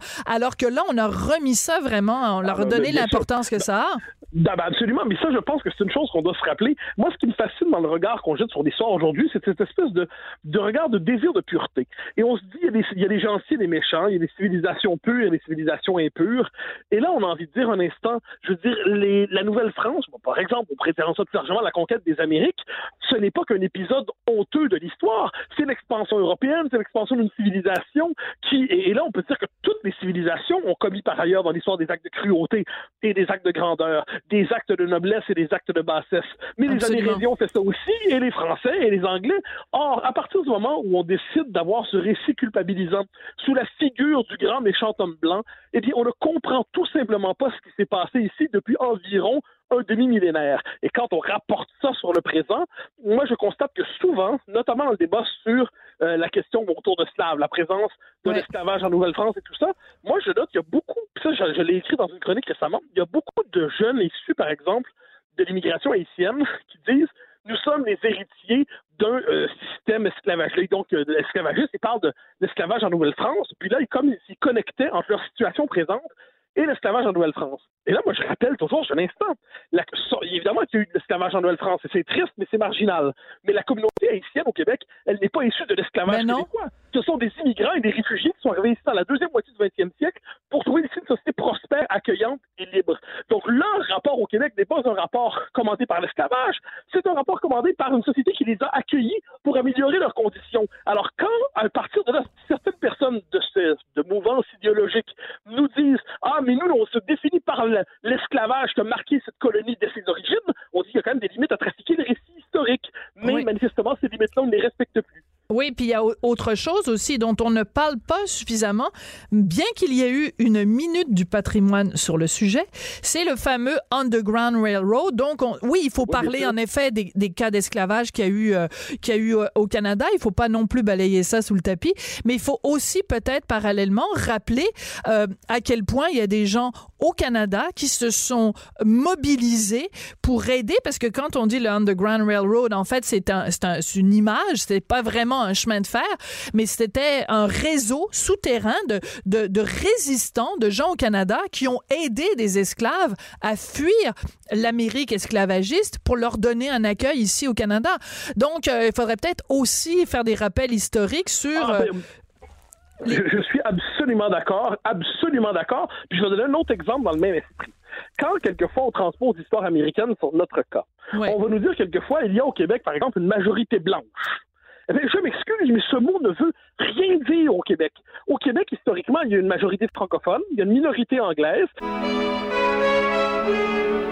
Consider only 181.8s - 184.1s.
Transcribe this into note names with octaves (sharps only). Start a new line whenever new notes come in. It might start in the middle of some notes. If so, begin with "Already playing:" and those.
Already playing: G#3 B3 E4
D5
G#3 C#4 E4 B4
C#5
E5
F#3 A3 D4 G#4